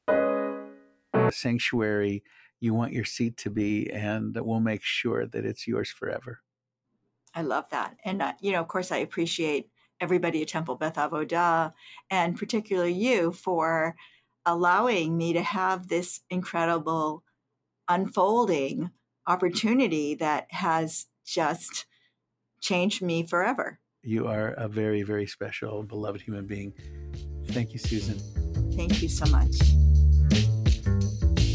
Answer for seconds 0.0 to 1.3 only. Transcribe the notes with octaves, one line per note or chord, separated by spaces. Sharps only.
G#3 C#4 G#4 B4 D#5
B2 F#3 A3